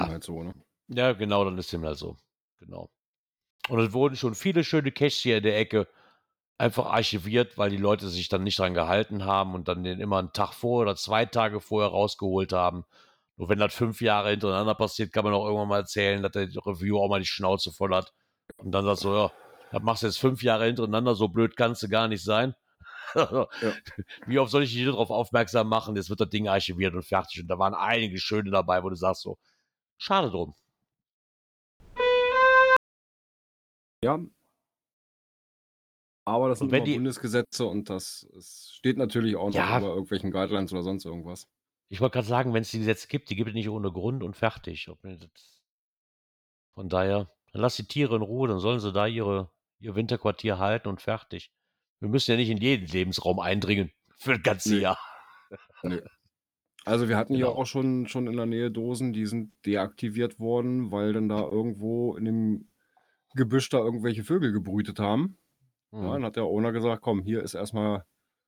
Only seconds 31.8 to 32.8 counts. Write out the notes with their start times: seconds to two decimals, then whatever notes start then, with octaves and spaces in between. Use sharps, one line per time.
31.98 B4
32.34 C5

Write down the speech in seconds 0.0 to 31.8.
dem halt so, ne? Ja, genau, dann ist dem halt so. Genau. Und es wurden schon viele schöne Caches hier in der Ecke einfach archiviert, weil die Leute sich dann nicht dran gehalten haben und dann den immer einen Tag vor oder zwei Tage vorher rausgeholt haben. Nur wenn das fünf Jahre hintereinander passiert, kann man auch irgendwann mal erzählen, dass der Review auch mal die Schnauze voll hat. Und dann sagt so, ja, das machst du jetzt fünf Jahre hintereinander, so blöd kannst du gar nicht sein. Wie oft soll ich dich darauf aufmerksam machen? Jetzt wird das Ding archiviert und fertig. Und da waren einige schöne dabei, wo du sagst so, schade drum.